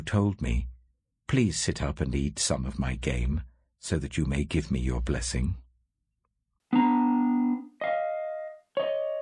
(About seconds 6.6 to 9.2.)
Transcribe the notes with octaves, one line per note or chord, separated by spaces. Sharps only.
B3 D4 A#5
D#5 F5
C#5 D#5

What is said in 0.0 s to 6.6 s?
told me. Please sit up and eat some of my game, so that you may give me your blessing.